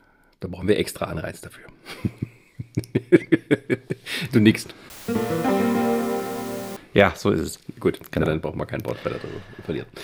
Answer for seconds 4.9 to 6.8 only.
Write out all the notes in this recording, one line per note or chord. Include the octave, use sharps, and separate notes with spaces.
A#3
A#2 A3
E3
G3 C4
A#3
A#2 A#3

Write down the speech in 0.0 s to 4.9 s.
da brauchen wir extra Anreiz dafür. du nickst.